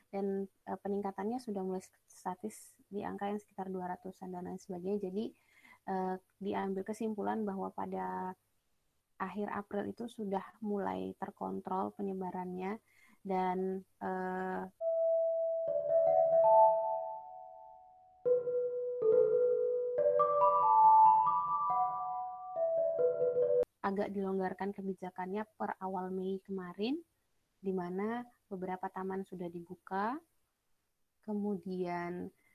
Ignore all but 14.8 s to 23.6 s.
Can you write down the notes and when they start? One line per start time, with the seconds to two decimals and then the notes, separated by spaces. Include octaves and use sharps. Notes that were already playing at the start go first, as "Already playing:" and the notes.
Already playing: E5
15.68 D5
15.89 E5
16.07 F#5
16.10 E5
16.32 E5
16.44 A5
16.54 F#5
18.26 B4
19.02 A4
19.12 B4
19.98 D5
20.19 D6
20.41 B5
20.63 A5
20.84 A5
21.06 B5
21.27 D6
21.48 B5
21.70 F#5
22.56 E5
22.78 D5
22.99 B4
23.21 B4
23.36 B4
23.42 D5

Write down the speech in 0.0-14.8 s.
dan eh, peningkatannya sudah mulai statis di angka yang sekitar 200-an dan lain sebagainya. Jadi eh, diambil kesimpulan bahwa pada akhir April itu sudah mulai terkontrol penyebarannya dan eh,